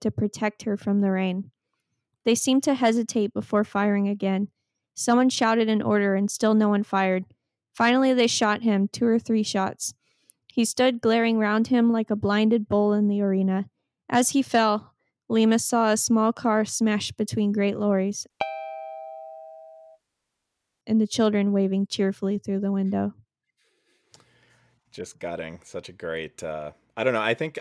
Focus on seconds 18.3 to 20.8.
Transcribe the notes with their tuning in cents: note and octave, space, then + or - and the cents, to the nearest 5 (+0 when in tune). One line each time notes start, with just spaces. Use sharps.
E5 -40 G5 +0